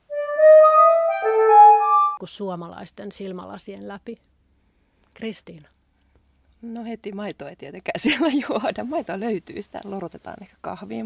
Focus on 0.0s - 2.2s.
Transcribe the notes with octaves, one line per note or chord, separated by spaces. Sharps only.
D5
D#5
D#6
E5
G5
A4
G#5
D6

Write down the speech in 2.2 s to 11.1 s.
kuin suomalaisten silmälasien läpi? Kristiina. No heti maitoa ei tietenkään siellä juoda. Maitoa löytyy, sitä lorotetaan ehkä kahviin,